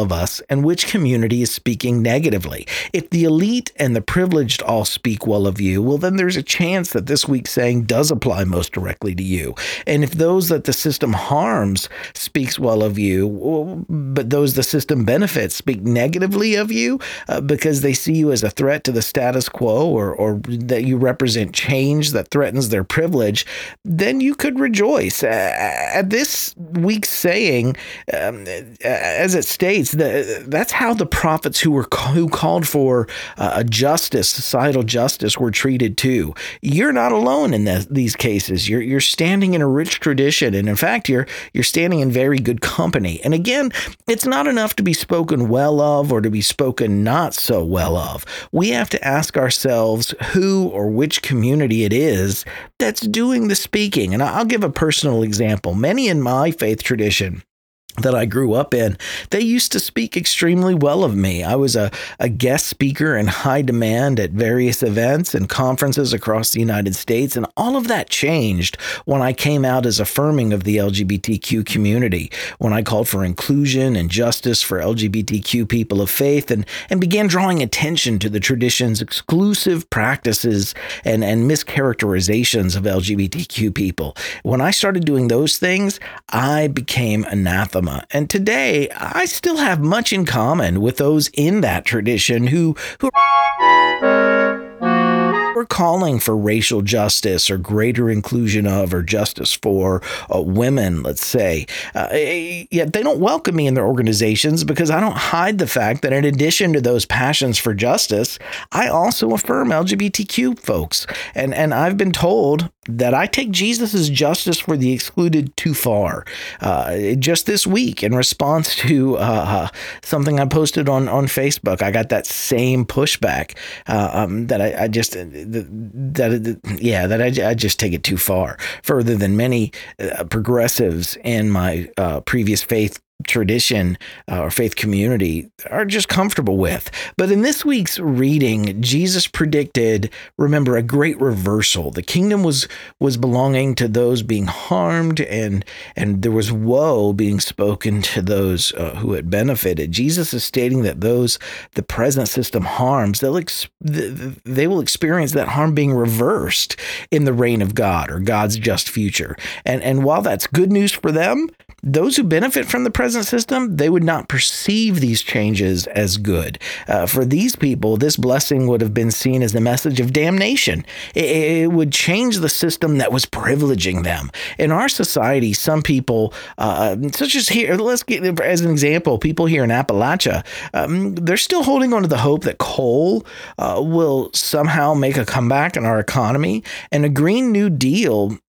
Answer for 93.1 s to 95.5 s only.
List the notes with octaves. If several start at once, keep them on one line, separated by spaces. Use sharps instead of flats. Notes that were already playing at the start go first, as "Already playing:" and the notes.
F5 G#5 C#6
E2 F#4 G#5 A5 B5
G#3 C4 A#4 C#5
F3 A#3 F#4
G#4 A#5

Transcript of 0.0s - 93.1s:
of us and which community is speaking negatively. If the elite and the privileged all speak well of you, well, then there's a chance that this week's saying does apply most directly to you. And if those that the system harms speaks well of you, but those the system benefits speak negatively of you uh, because they see you as a threat to the status quo or, or that you represent change that threatens their privilege, then you could rejoice. Uh, at this week's saying, um, as it states, the, that's how the prophets who were who called for uh, a justice, societal justice, were treated too you're not alone in the, these cases. You're you're standing in a rich tradition, and in fact, you're you're standing in very good company. And again, it's not enough to be spoken well of or to be spoken not so well of. We have to ask ourselves who or which community it is that's doing the speaking. And I'll give a personal example. Many in my faith tradition that I grew up in, they used to speak extremely well of me. I was a, a guest speaker in high demand at various events and conferences across the United States, and all of that changed when I came out as affirming of the LGBTQ community, when I called for inclusion and justice for LGBTQ people of faith, and, and began drawing attention to the tradition's exclusive practices and, and mischaracterizations of LGBTQ people. When I started doing those things, I became anathema and today, I still have much in common with those in that tradition who, who